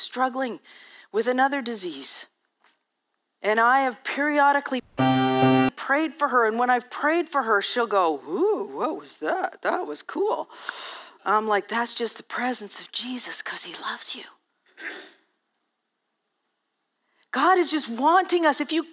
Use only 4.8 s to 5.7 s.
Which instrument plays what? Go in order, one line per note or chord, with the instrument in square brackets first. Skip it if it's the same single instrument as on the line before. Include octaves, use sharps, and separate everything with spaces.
[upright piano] C3 [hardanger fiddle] G4
[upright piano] C3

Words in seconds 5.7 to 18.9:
prayed for her. And when I've prayed for her, she'll go, Ooh, what was that? That was cool. I'm like, That's just the presence of Jesus because he loves you. God is just wanting us. If you